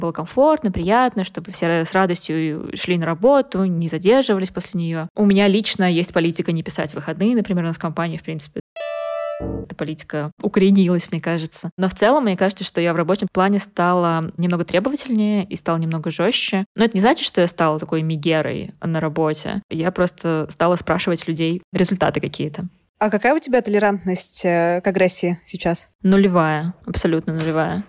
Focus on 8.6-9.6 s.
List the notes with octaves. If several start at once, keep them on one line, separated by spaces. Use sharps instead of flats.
D5 E5
C2 F#2 A2